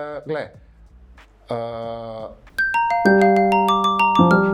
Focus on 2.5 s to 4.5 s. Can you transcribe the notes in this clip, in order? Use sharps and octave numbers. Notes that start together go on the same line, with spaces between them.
G6
A#5
F5
G3 G6
F5
F5
A#5
D6
D6
A#5
F3 D6
G3 F6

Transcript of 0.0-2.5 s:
uh, gle, uh,